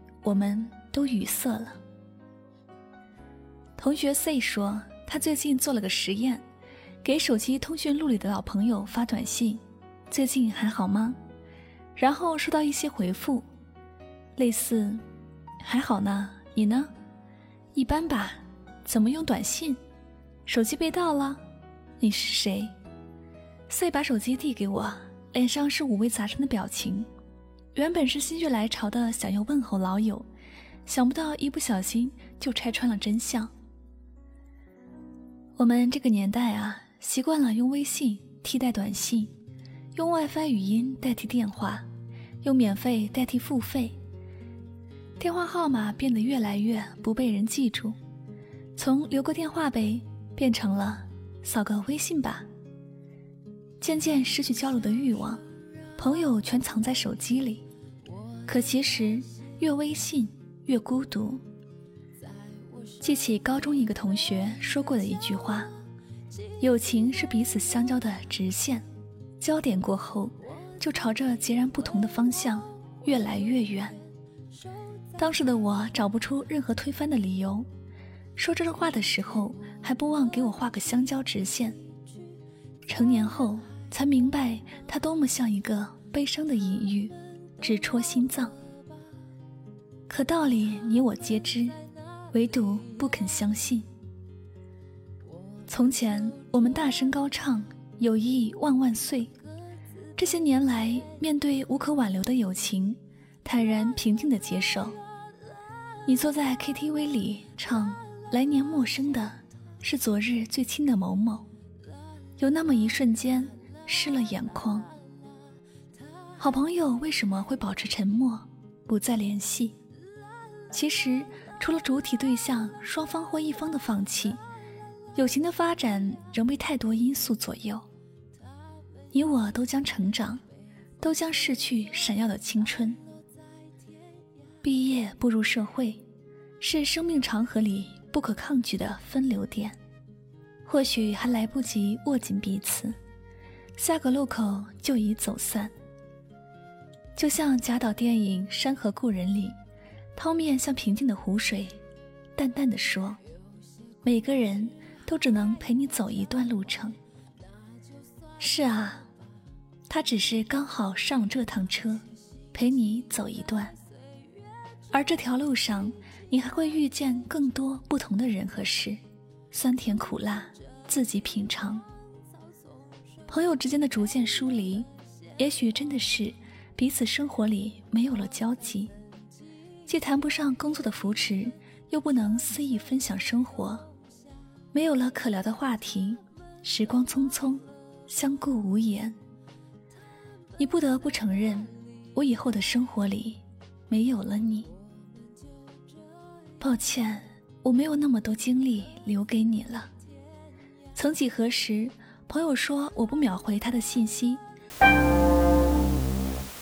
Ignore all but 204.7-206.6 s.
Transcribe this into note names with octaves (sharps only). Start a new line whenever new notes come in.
C2 F3 D4 G5